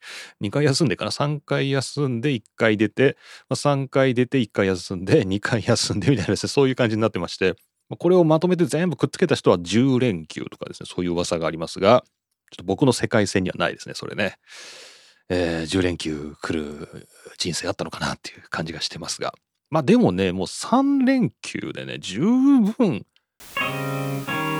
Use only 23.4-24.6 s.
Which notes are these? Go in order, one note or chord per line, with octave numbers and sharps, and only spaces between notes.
C#5
C#3 G3 C4 D#5
D#3 G3 C#4 C#5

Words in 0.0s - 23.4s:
2回休んでかな ?3 回休んで1回出て、まあ、3回出て1回休んで2回休んでみたいなですね、そういう感じになってまして、これをまとめて全部くっつけた人は10連休とかですね、そういう噂がありますが、ちょっと僕の世界線にはないですね、それね。えー10連休来る 人生あったのかなっていう感じがしてますが。まあでもね、もう3連休でね、十分